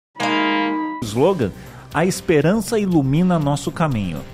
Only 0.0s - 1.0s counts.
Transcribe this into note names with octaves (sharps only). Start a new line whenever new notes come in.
G#3 A#3 D#4 F5 B5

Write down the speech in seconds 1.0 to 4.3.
slogan A esperança ilumina nosso caminho.